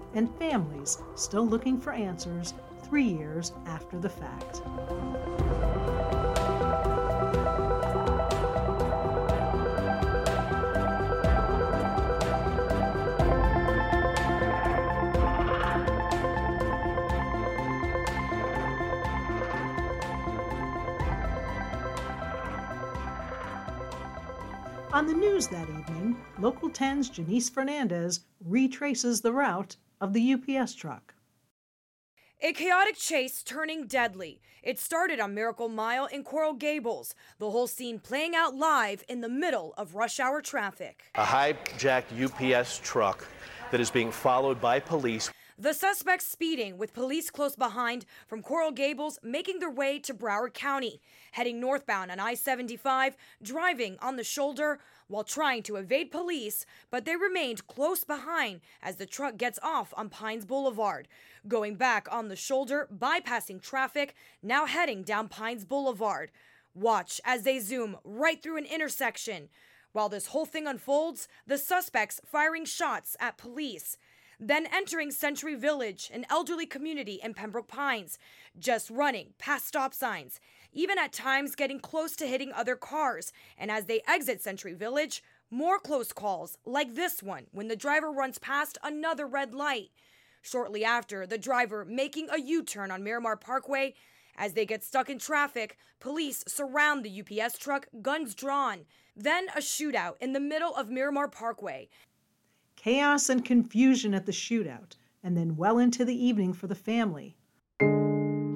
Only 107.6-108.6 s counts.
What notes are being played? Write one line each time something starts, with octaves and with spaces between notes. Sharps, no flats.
D3 G#3 C7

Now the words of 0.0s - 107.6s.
and families still looking for answers three years after the fact. On the news that evening, Local 10's Jenise Fernandez retraces the route of the UPS truck. A chaotic chase turning deadly. It started on Miracle Mile in Coral Gables, the whole scene playing out live in the middle of rush hour traffic. A hijacked UPS truck that is being followed by police. The suspects speeding with police close behind from Coral Gables making their way to Broward County, heading northbound on I 75, driving on the shoulder while trying to evade police, but they remained close behind as the truck gets off on Pines Boulevard. Going back on the shoulder, bypassing traffic, now heading down Pines Boulevard. Watch as they zoom right through an intersection. While this whole thing unfolds, the suspects firing shots at police then entering Century Village, an elderly community in Pembroke Pines, just running past stop signs, even at times getting close to hitting other cars. And as they exit Century Village, more close calls, like this one, when the driver runs past another red light. Shortly after, the driver making a U turn on Miramar Parkway. As they get stuck in traffic, police surround the UPS truck, guns drawn. Then a shootout in the middle of Miramar Parkway chaos and confusion at the shootout, and then well into the evening for the family,